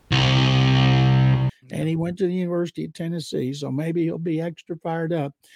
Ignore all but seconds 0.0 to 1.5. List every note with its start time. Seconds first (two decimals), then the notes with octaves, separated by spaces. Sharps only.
0.12 C2